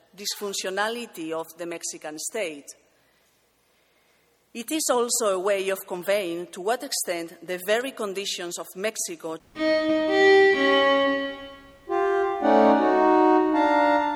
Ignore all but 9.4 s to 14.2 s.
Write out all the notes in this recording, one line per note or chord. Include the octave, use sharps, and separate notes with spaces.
D#4
G4
C#4
F4 G4
A3 C#4 D#4 D5 F#5
D#4 F#4
D4 F5 A5 A#5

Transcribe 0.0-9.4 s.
dysfunctionality of the Mexican state it is also a way of conveying to what extent the very conditions of Mexico